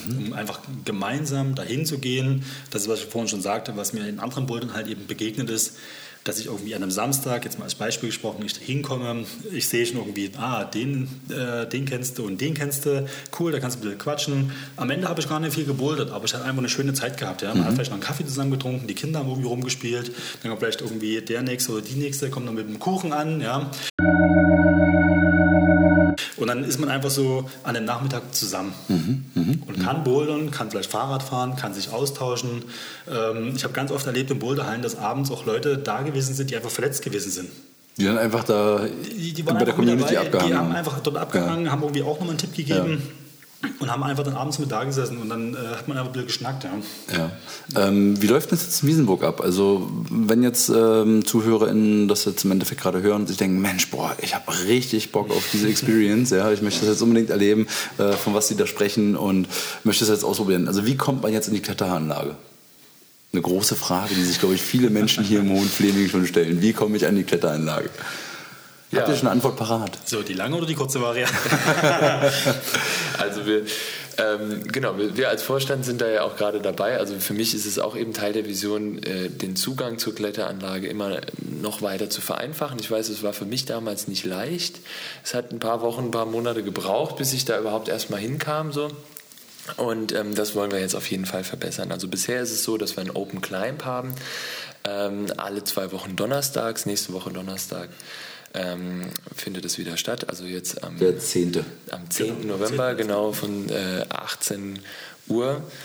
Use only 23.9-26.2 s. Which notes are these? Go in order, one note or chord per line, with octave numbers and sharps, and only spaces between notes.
F2 D4 D#4 F#5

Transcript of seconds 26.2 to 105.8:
und dann ist man einfach so an dem Nachmittag zusammen mhm. Mhm. und kann bouldern, kann vielleicht Fahrrad fahren, kann sich austauschen. Ähm, ich habe ganz oft erlebt in Boulderhallen, dass abends auch Leute da gewesen sind, die einfach verletzt gewesen sind. Die dann einfach da die, die bei der Community dabei, abgehangen Die haben einfach dort abgehangen, ja. haben irgendwie auch nochmal einen Tipp gegeben. Ja. Und haben einfach dann abends mit da gesessen und dann äh, hat man einfach ein bisschen geschnackt. Ja. ja. Ähm, wie läuft das jetzt in Wiesenburg ab? Also, wenn jetzt ähm, ZuhörerInnen das jetzt im Endeffekt gerade hören und sich denken: Mensch, boah, ich habe richtig Bock auf diese Experience, ja, ich möchte das jetzt unbedingt erleben, äh, von was sie da sprechen und möchte es jetzt ausprobieren. Also, wie kommt man jetzt in die Kletteranlage? Eine große Frage, die sich, glaube ich, viele Menschen hier im Hohen Fleming schon stellen. Wie komme ich an die Kletteranlage? Ja. Habt ihr schon eine Antwort parat? So, die lange oder die kurze Variante? also wir, ähm, genau, wir, wir, als Vorstand sind da ja auch gerade dabei. Also für mich ist es auch eben Teil der Vision, äh, den Zugang zur Kletteranlage immer noch weiter zu vereinfachen. Ich weiß, es war für mich damals nicht leicht. Es hat ein paar Wochen, ein paar Monate gebraucht, bis ich da überhaupt erstmal hinkam. So. Und ähm, das wollen wir jetzt auf jeden Fall verbessern. Also bisher ist es so, dass wir einen Open Climb haben, ähm, alle zwei Wochen donnerstags, nächste Woche Donnerstag. Ähm, findet es wieder statt. Also jetzt am, Der 10. am 10. Genau, November, 10. genau von äh, 18 Uhr.